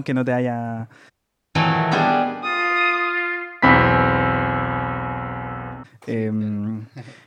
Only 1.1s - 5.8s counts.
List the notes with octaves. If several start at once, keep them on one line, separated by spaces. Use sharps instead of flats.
A#2 D#3 E3 F#3 A3 A#3
G3 B3 D4 G4 G#4 C5
F4 D#6
B1 E2 C4 B5 B6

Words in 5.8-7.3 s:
Em,